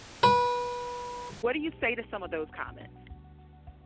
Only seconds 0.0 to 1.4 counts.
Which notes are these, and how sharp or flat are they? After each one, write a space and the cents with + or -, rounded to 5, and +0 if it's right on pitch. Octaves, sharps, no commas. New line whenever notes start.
B4 -20